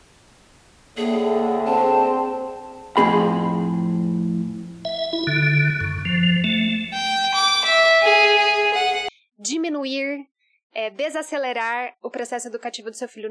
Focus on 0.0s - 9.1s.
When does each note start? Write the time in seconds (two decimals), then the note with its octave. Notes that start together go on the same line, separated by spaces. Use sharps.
0.97 D2 A2 D3 A#3 G#4
1.67 C4 G#4 A5
2.97 F2 A2 C4 G#4 B5
4.85 E5
5.13 E4
5.27 D3
5.81 F#2
6.05 F3
6.44 A3
6.93 G5
7.34 D6
7.64 E5
8.02 G#4
8.37 G#4
8.74 F#5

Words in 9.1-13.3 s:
diminuir é, desacelerar o processo educativo do seu filho.